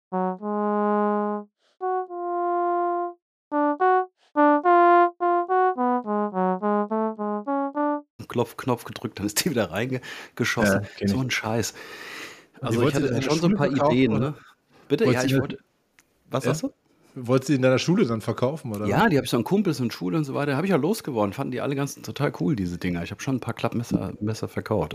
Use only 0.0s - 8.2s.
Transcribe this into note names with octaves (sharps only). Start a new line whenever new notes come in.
F#3
G#3
F#4
F4
D4
F#4
D4
F4
F4
F#4
B3
G#3
F#3
G#3
A3
G#3
C#4
D4